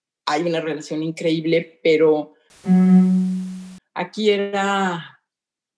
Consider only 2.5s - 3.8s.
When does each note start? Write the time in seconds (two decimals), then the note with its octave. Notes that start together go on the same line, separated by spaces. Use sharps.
2.65 F#3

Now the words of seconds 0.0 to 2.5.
hay una relación increíble, pero